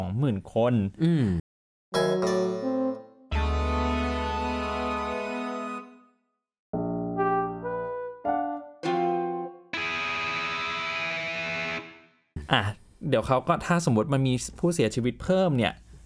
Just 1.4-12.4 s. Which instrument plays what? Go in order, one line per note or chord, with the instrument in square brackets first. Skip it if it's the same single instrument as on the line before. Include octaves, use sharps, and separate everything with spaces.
[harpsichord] D#2 E4 G#5 [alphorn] F#3
[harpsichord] A2 D5
[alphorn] C4
[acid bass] D2 [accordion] G#3 D#6 [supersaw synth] B3 [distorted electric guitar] E5 A5
[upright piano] A#1
[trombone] G4
B4
[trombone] D4 [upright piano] F5 F#5
[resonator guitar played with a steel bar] F3 C4 F4 F#4 B4 C5
[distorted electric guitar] E4 G#4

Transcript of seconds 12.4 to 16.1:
อะเดี๋ยวเขาก็ถ้าสมมติมันมีผู้เสียชีวิตเพิ่มเนี่ย